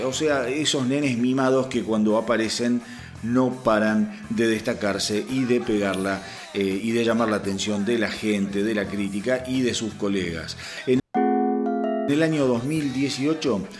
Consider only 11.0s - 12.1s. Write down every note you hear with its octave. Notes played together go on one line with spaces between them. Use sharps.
A3 C4 F4 G#4 F#5
F5
E5